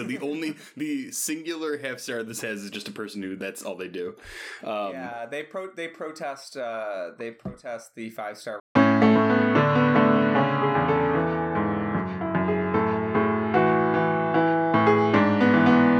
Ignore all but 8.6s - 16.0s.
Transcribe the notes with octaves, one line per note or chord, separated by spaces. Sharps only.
A2 C#4
A3
A2
B3
D3 D4
B3
D3 A3
B3
C#3 C#4
G#4
E2
A4
E3
G#2
F#2
E4
F#2
G#4
A2 A4
A2 G#4
E3 F#4
E3
E3 E4
A2
G#4
G#2 D4
B3
E3
B3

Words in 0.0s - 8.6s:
the only the singular half star this has is just a person who that's all they do. Um, yeah, they pro they protest uh, they protest the five star